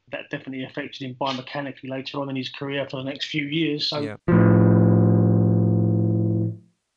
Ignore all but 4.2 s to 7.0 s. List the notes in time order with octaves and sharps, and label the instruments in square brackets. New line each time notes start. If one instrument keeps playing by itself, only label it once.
[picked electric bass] A2 F3